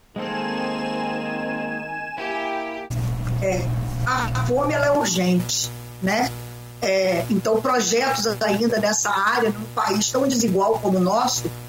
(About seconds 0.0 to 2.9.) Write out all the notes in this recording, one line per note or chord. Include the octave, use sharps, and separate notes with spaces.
D#3 G#3 A#3 C4 A4 G#5 E7
A#3 E4 G4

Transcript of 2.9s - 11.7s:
É, a fome ela é urgente, né? É, então, projetos ainda nessa área, num país tão desigual como o nosso,